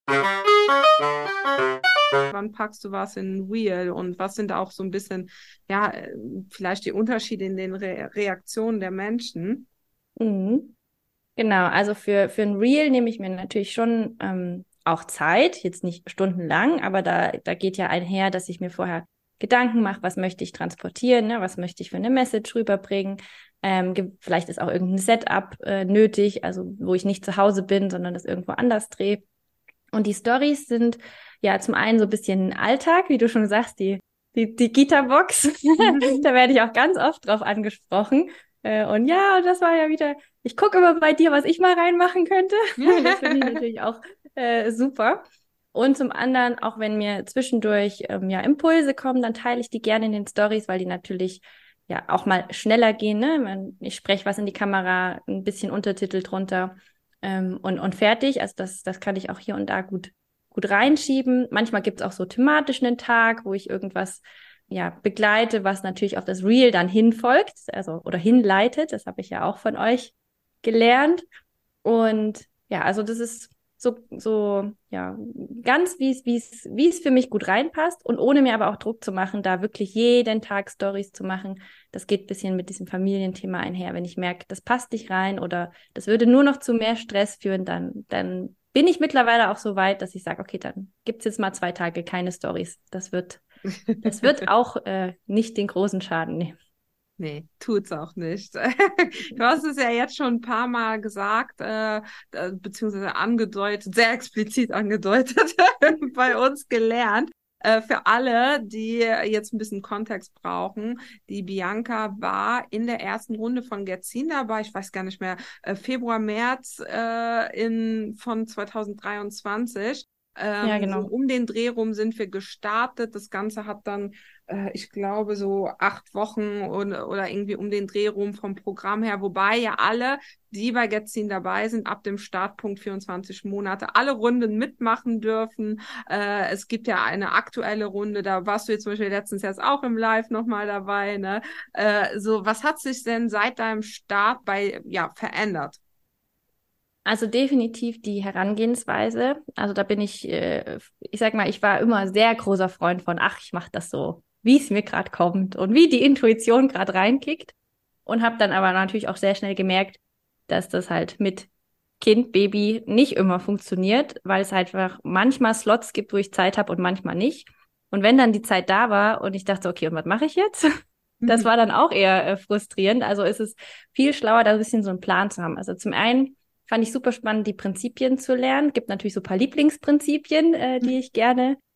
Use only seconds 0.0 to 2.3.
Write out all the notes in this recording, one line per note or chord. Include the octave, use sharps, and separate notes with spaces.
C#3
G3
G#4
C#4
D#5
D3
G4
C#4
C3
F#5
D5
C#3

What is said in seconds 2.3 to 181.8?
Wann packst du was in Real? Und was sind auch so ein bisschen, ja, vielleicht die Unterschiede in den Re Reaktionen der Menschen? Mhm. Genau, also für, für ein Real nehme ich mir natürlich schon ähm, auch Zeit, jetzt nicht stundenlang, aber da, da geht ja einher, dass ich mir vorher Gedanken mache, was möchte ich transportieren, ne? was möchte ich für eine Message rüberbringen. Ähm, vielleicht ist auch irgendein Setup äh, nötig, also wo ich nicht zu Hause bin, sondern das irgendwo anders drehe. Und die Stories sind ja zum einen so ein bisschen Alltag, wie du schon sagst, die, die, die Gita-Box. da werde ich auch ganz oft drauf angesprochen. Äh, und ja, das war ja wieder, ich gucke immer bei dir, was ich mal reinmachen könnte. das finde ich natürlich auch äh, super. Und zum anderen, auch wenn mir zwischendurch ähm, ja Impulse kommen, dann teile ich die gerne in den Stories, weil die natürlich ja auch mal schneller gehen. Ne? Ich spreche was in die Kamera, ein bisschen Untertitel drunter ähm, und, und fertig. Also das, das kann ich auch hier und da gut, gut reinschieben. Manchmal gibt's auch so thematisch einen Tag, wo ich irgendwas ja begleite, was natürlich auf das Reel dann hinfolgt, also oder hinleitet. Das habe ich ja auch von euch gelernt. Und ja, also das ist so, so, ja, ganz wie es, wie es, wie es für mich gut reinpasst und ohne mir aber auch Druck zu machen, da wirklich jeden Tag Stories zu machen. Das geht bisschen mit diesem Familienthema einher. Wenn ich merke, das passt nicht rein oder das würde nur noch zu mehr Stress führen, dann, dann bin ich mittlerweile auch so weit, dass ich sage, okay, dann gibt's jetzt mal zwei Tage keine Stories. Das wird, das wird auch äh, nicht den großen Schaden nehmen. Nee, tut's auch nicht. du hast es ja jetzt schon ein paar Mal gesagt, äh, beziehungsweise angedeutet, sehr explizit angedeutet, bei uns gelernt. Äh, für alle, die jetzt ein bisschen Kontext brauchen, die Bianca war in der ersten Runde von Getzin dabei, ich weiß gar nicht mehr, äh, Februar, März äh, in, von 2023. Ähm, ja, genau. So um den Dreh rum sind wir gestartet. Das Ganze hat dann, äh, ich glaube, so acht Wochen oder, oder irgendwie um den Dreh rum vom Programm her. Wobei ja alle, die bei Getzin dabei sind, ab dem Startpunkt 24 Monate alle Runden mitmachen dürfen. Äh, es gibt ja eine aktuelle Runde, da warst du jetzt zum Beispiel letztens jetzt auch im Live nochmal dabei. Ne? Äh, so, was hat sich denn seit deinem Start bei ja verändert? Also definitiv die Herangehensweise. Also da bin ich, äh, ich sag mal, ich war immer sehr großer Freund von, ach, ich mache das so, wie es mir gerade kommt und wie die Intuition gerade reinkickt. Und habe dann aber natürlich auch sehr schnell gemerkt, dass das halt mit Kind, Baby nicht immer funktioniert, weil es halt einfach manchmal Slots gibt, wo ich Zeit habe und manchmal nicht. Und wenn dann die Zeit da war und ich dachte, okay, und was mache ich jetzt? Das mhm. war dann auch eher äh, frustrierend. Also ist es viel schlauer, da ein bisschen so einen Plan zu haben. Also zum einen Fand ich super spannend, die Prinzipien zu lernen. Gibt natürlich so ein paar Lieblingsprinzipien, äh, die ich gerne